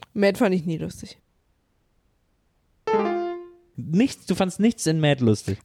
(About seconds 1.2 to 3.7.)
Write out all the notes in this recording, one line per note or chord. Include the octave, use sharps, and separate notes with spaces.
A4
G#3
G4
F4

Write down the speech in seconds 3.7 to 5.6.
Nichts, du fandst nichts in Mad lustig.